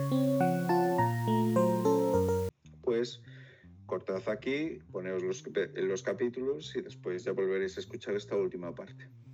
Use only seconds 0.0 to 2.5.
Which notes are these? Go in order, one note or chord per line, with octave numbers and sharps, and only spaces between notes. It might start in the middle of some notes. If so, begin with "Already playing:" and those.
Already playing: C#3 C#5
C4
F3 F#5
F4 A5
A#2 A#5
A3
F#3 C5
C#4 A4
F#2 A#4
A#4